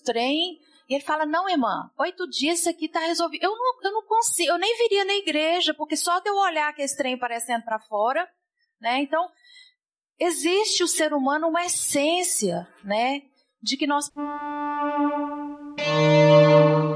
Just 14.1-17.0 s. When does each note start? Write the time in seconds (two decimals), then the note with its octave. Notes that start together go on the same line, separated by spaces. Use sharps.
14.17 D4
15.79 D#3 D4